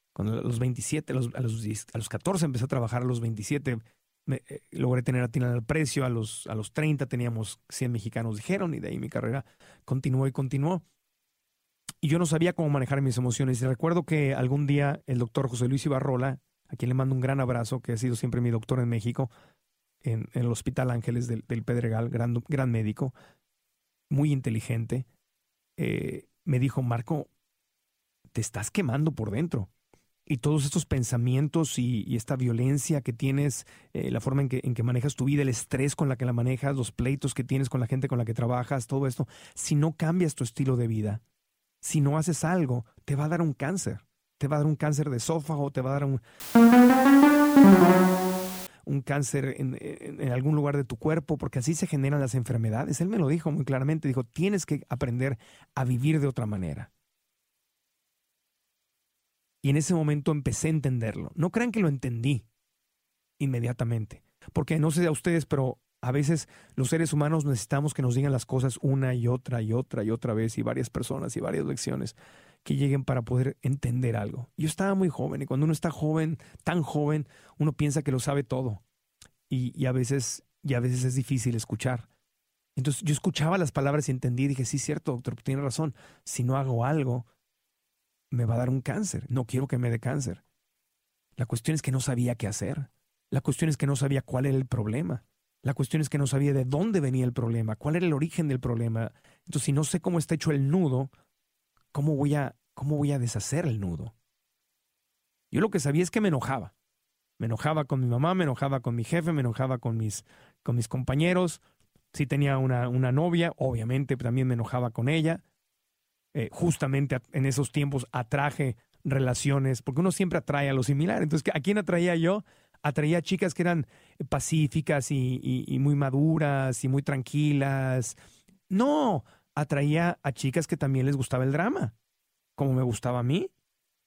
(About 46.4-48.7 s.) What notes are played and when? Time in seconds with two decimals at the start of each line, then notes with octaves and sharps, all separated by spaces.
46.55 A#3
46.72 B3
46.90 C4
47.05 C#4
47.23 D4
47.56 C#4
47.64 G3
47.72 F#3
47.81 F3
47.89 F#3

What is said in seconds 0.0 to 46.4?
Cuando a los 27, a los, a los, a los 14 empecé a trabajar, a los 27 eh, logré tener a Tina al precio, a los, a los 30 teníamos 100 mexicanos, dijeron, y de ahí mi carrera continuó y continuó. Y yo no sabía cómo manejar mis emociones. Y recuerdo que algún día el doctor José Luis Ibarrola, a quien le mando un gran abrazo, que ha sido siempre mi doctor en México, en, el Hospital Ángeles del, Pedregal, gran, gran, médico, muy inteligente, eh, me dijo, Marco, te estás quemando por dentro y todos estos pensamientos y, esta violencia que tienes, eh, la forma en que, en que manejas tu vida, el estrés con la que la manejas, los pleitos que tienes con la gente con la que trabajas, todo esto, si no cambias tu estilo de vida, si no haces algo, te va a dar un cáncer. Te va a dar un cáncer de esófago, te va a dar un,